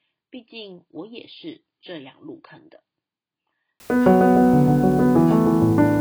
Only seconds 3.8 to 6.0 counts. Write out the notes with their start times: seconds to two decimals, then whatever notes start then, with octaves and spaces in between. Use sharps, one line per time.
3.90 B3
4.06 F#3
4.21 B3
4.36 B3
4.53 D3
4.68 D3
4.83 F#3
4.99 B3
5.15 E3
5.31 A3
5.46 E3
5.61 A2
5.78 D4